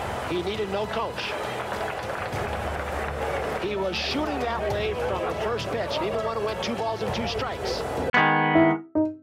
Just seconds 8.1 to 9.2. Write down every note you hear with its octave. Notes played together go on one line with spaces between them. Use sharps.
D#3 G#3 B3
E4
D#4